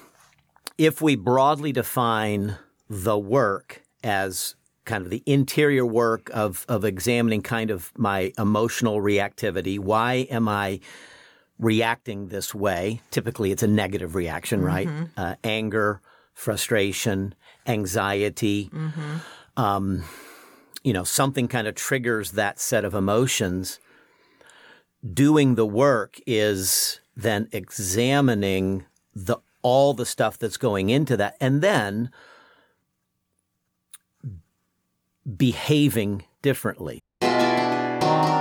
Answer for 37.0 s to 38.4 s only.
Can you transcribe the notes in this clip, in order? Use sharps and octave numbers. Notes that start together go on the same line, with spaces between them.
B2 G#3 F4 E5
E4 D5 E5 G#5
D4
G#4
D#3 F#3 C4 D4
D4 A#4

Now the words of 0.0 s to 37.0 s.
if we broadly define the work as kind of the interior work of, of examining kind of my emotional reactivity. Why am I reacting this way? Typically, it's a negative reaction, mm-hmm. right? Uh, anger, frustration, anxiety. Mm-hmm. Um, you know, something kind of triggers that set of emotions. Doing the work is then examining the all the stuff that's going into that, and then behaving differently.